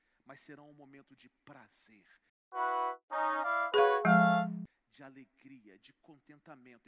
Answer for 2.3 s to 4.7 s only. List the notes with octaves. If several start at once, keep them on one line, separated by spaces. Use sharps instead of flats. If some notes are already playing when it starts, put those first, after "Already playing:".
E4 F#4 B4
C#4 D#4
E4 D5 F5
F#4 G#4 B4 C#5 F5
F3 G#3 A3 C#4 F5